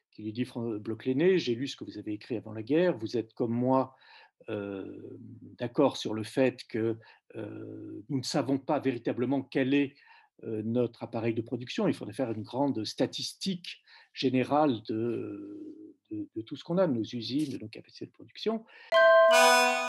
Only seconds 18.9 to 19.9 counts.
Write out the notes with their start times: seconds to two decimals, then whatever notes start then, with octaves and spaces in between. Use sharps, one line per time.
18.92 E5 C6 G6
19.31 B3 G5 F#6 F#7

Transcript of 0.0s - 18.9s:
qui lui dit bloch léné j'ai lu ce que vous avez écrit avant la guerre, vous êtes comme moi euh, d'accord sur le fait que euh, nous ne savons pas véritablement quel est notre appareil de production. Il faudrait faire une grande statistique générale de, tout ce qu'on a, de nos usines, de nos capacités de production.